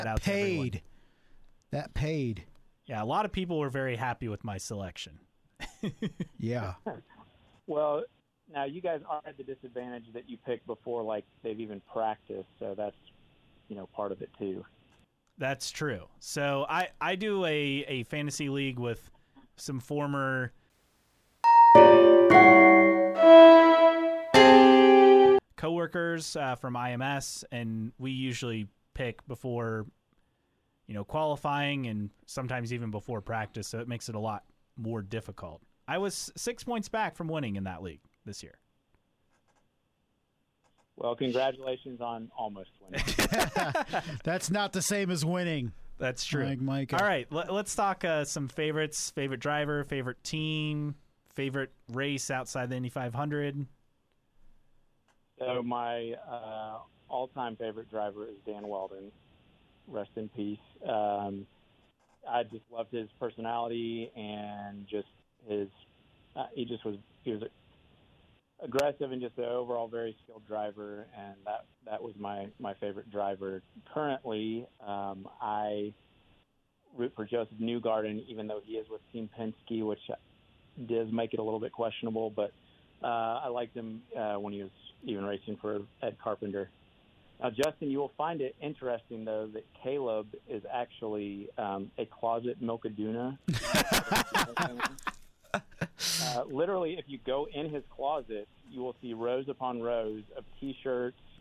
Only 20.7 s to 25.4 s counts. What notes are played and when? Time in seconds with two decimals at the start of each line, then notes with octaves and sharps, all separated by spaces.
21.44 A#5
21.75 F4 G4 C#5 D5
22.30 G3 E4 C#5 F#5 C#6 C7
23.18 E4 E5
24.34 C4 G4 G#4 A5